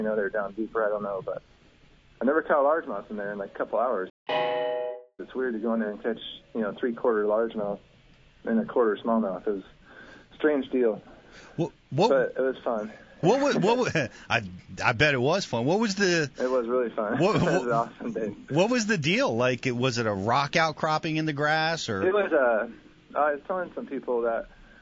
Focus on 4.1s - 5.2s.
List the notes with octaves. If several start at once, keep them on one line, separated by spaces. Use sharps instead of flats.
G4 B4 D#5 G#5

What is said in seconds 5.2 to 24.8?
It's weird to go in there and catch, you know, three quarter largemouth and a quarter smallmouth. It was a strange deal, What what but it was fun. What was, what was, I I bet it was fun. What was the It was really fun. What- it was what- an awesome day. what was the deal? Like it was it a rock outcropping in the grass or? It was uh, I was telling some people that,